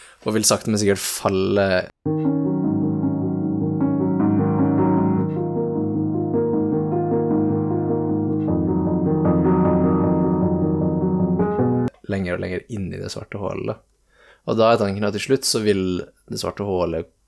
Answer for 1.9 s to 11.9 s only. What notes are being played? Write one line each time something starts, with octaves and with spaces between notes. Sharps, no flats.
D#3
C#4
F#3
G#2
D#3
C#4
F#3
G#2
D#3
C#4
F#3
G#2
D#3
C#4
F#3
G#2
D#3
F4
A#3
G#2
D#3
F4
A#3
G#2
D#3
F4
A#3
G#2
D#3
F4
A#3
G#2
D#3
F2
F#3
F2
D#3
F2
F#3
F2
D#3
F2
F#3
F2
D#3
F2
F#3
F2
G#3
B2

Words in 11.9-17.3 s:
lenger og lenger inn i det svarte hullet. Og da er tanken at til slutt så vil det svarte hullet